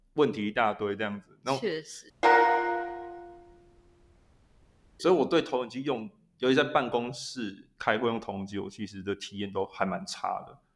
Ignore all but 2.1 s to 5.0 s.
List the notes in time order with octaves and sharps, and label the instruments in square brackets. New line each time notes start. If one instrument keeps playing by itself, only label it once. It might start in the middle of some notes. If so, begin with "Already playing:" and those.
[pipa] F4 A#4 F#5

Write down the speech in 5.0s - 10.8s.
所以我对投影机用，尤其在办公室开会用投影机，我其实的体验都还蛮差的。